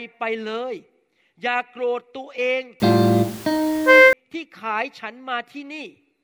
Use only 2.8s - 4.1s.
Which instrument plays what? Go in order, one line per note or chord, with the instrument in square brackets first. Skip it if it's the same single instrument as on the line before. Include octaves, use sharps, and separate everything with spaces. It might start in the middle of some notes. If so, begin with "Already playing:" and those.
[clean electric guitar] A2 G3 F4
D#4
[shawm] C5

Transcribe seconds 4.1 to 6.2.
ที่ขายฉันมาที่นี่